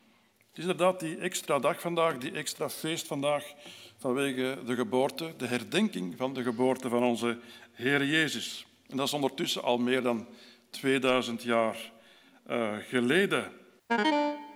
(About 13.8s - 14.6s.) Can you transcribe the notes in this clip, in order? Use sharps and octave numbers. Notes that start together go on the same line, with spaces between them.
A#3
G#3
D#4
D4